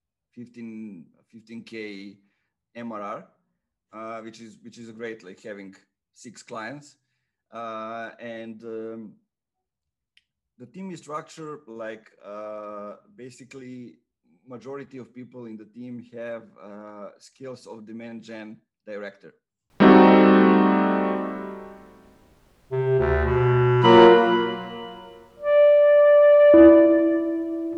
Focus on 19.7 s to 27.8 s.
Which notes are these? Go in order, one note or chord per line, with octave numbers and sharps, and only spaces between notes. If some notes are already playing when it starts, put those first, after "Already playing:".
G3 A3 C4 D#4 F#4 A4
C3
D2
B2
F#3 A#3 F4 B5
D5
E4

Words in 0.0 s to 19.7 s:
15 15k MRR, uh, which is which is great. Like having six clients, uh, and um, the team is structured like uh, basically majority of people in the team have uh, skills of demand gen director.